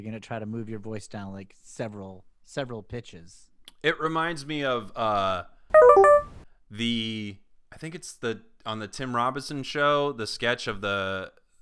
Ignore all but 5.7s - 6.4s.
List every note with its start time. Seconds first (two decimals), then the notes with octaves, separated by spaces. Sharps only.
5.74 D#5
5.82 B4
5.89 D5
5.96 G4
6.04 D5